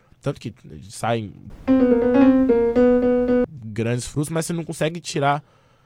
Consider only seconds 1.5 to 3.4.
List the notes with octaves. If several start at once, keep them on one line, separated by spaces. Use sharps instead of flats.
C4
B3
A#3
B3
C#4
C4
A#3
B3
B3
B3